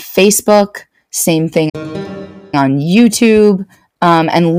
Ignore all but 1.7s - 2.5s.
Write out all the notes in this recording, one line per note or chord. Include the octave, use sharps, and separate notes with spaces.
D#3
D#3
G3
F#2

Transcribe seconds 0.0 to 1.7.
Facebook, same thing